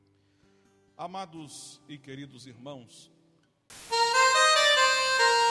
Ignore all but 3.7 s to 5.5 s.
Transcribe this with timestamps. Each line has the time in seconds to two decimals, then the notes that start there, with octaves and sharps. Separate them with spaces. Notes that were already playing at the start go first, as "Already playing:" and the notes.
3.92 A#4
4.14 C5
4.34 D#5
4.56 D5
4.77 C5
5.19 A#4